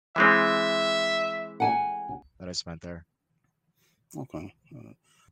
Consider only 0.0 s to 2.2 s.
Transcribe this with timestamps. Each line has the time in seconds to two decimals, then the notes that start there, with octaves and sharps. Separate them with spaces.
0.16 E3 G#3 C4 E5
1.60 F#5 G#5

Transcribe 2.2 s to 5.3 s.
that I spent there. Okay. Uh,